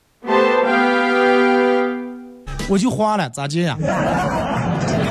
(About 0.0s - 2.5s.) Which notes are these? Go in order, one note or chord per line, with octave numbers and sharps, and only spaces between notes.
A3 B3 G4 C5 A5
B3 G4 F5 G5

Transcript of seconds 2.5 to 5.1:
我就花了，咋接呀？